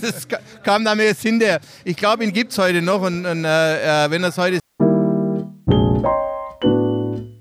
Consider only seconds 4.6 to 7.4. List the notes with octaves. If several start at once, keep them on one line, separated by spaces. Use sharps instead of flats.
D#3 G3 A#3 E4
F1 A#1 G#3 F#4 G#4 G7
C#5 D#5 G5 A#5 C6
A2 B3 D4 F#4 B4 F#7